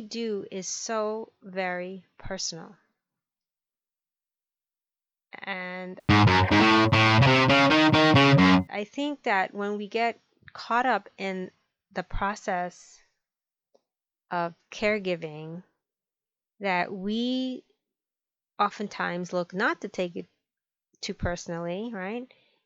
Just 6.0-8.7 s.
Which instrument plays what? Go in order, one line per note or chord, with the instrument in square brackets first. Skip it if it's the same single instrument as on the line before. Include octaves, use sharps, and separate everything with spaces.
[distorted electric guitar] G#2
F#2
G#2
A2
A2
C#3
C3
C#3
D#3
D#3
C#3
F#2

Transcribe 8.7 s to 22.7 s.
I think that when we get caught up in the process of caregiving, that we oftentimes look not to take it too personally, right?